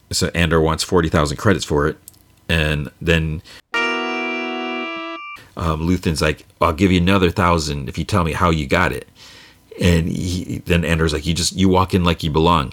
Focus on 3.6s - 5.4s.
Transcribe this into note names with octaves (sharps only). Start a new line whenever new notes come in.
B3 E4 F#4 A#4 D6 D7 F7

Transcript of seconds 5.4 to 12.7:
um, Luthen's like, I'll give you another thousand if you tell me how you got it. And he, then Andor's like, you just, you walk in like you belong.